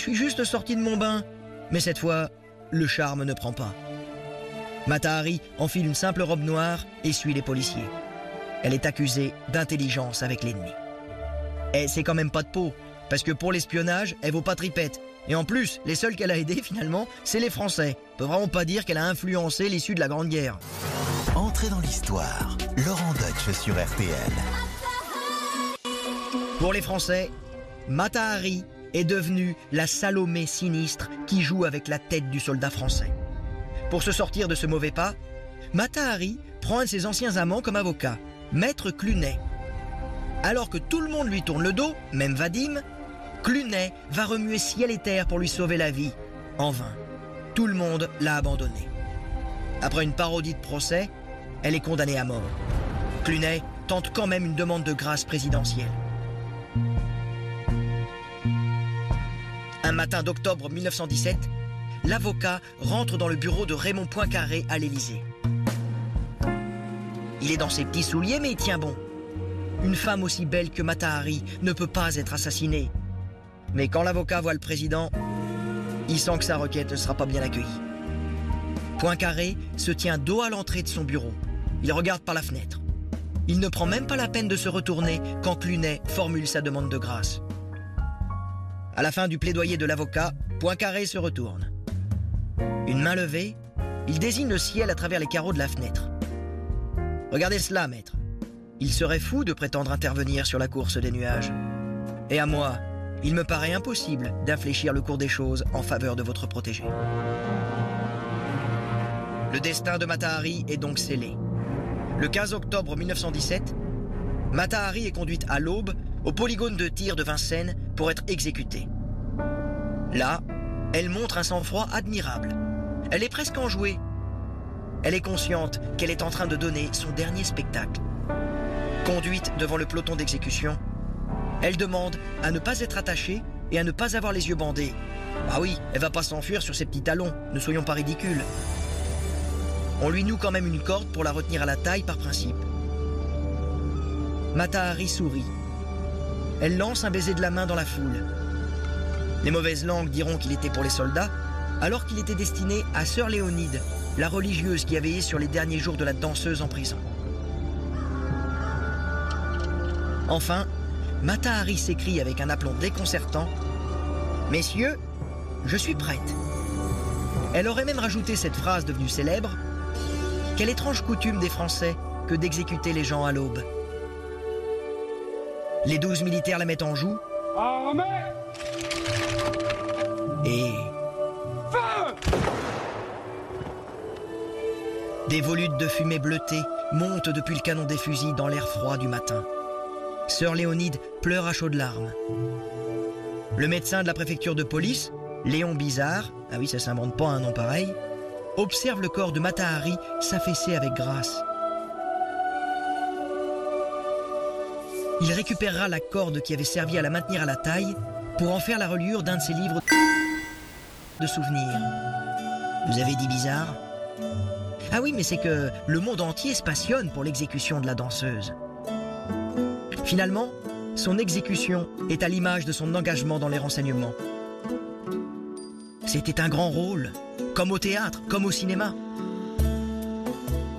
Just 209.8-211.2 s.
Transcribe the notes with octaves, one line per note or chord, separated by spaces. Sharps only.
D#4 G6 B6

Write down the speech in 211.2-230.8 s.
de souvenirs. Vous avez dit bizarre? Ah oui, mais c'est que le monde entier se passionne pour l'exécution de la danseuse. Finalement, son exécution est à l'image de son engagement dans les renseignements. C'était un grand rôle, comme au théâtre, comme au cinéma.